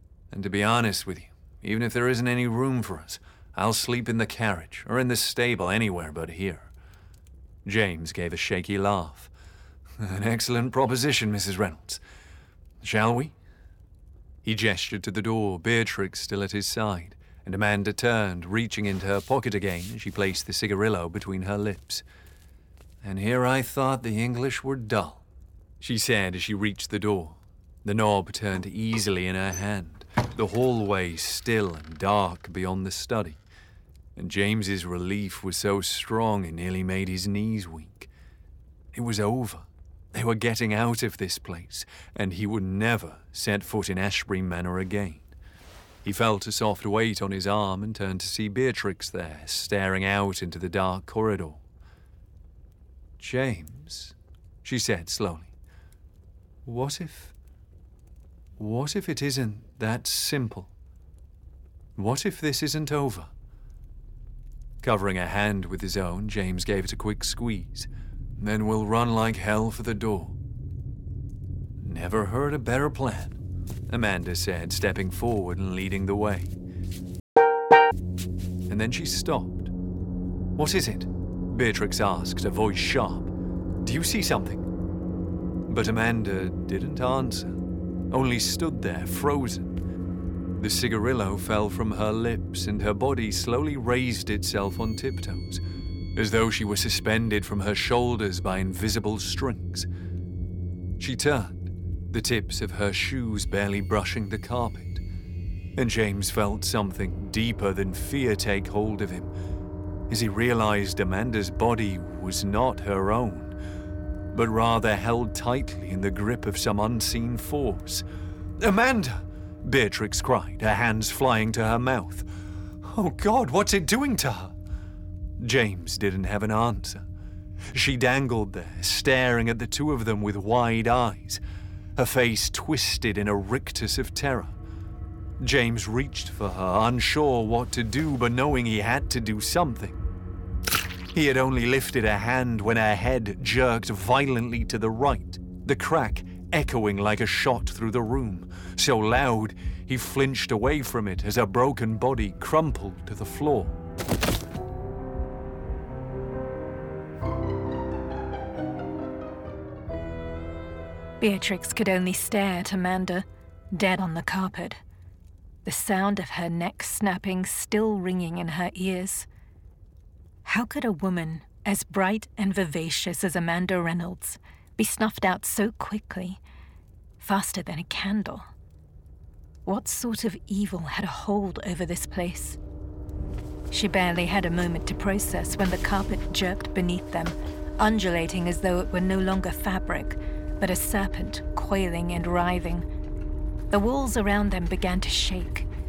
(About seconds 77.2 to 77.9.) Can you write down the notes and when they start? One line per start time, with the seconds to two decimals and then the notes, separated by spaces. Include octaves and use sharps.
77.36 A#4 G5 A#5
77.71 A#4 G5 A#5